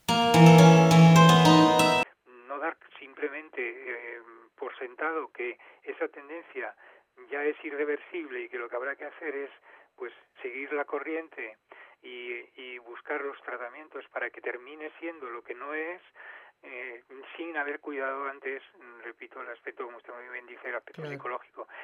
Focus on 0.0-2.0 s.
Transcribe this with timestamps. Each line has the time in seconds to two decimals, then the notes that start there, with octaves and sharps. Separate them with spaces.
0.08 A#3
0.34 E3
0.46 A4
0.58 C#4
0.91 E3
1.16 C5
1.29 B3
1.45 D#4
1.79 E5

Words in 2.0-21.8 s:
no dar simplemente eh, por sentado que esa tendencia ya es irreversible y que lo que habrá que hacer es pues seguir la corriente y, buscar los tratamientos para que termine siendo lo que no es eh, sin haber cuidado antes, repito, el aspecto, como usted muy bien dice, el aspecto psicológico.